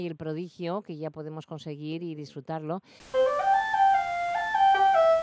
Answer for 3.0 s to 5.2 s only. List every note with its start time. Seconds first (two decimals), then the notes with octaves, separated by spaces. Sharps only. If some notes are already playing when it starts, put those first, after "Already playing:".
3.14 C5
3.27 D5
3.40 G5
3.54 A5
3.74 G5
3.94 F5
4.35 A5
4.55 G5
4.74 G5
4.94 E5